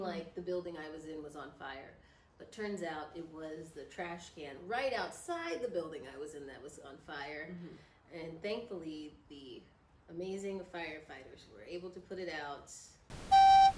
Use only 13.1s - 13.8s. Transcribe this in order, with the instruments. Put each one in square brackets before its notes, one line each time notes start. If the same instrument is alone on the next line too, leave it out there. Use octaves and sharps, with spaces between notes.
[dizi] G5